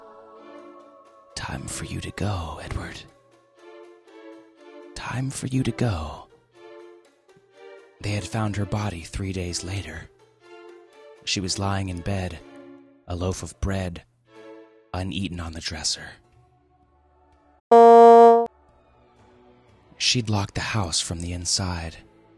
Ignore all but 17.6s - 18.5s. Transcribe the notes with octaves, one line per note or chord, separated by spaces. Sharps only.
A#3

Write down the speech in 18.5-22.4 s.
She'd locked the house from the inside.